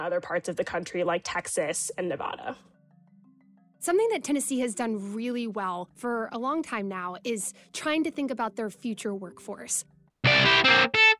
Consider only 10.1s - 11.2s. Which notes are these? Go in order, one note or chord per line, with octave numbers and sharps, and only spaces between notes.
C2 D5
E4 G4
A#3 C4
A4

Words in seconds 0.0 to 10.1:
other parts of the country like Texas and Nevada. Something that Tennessee has done really well for a long time now is trying to think about their future workforce.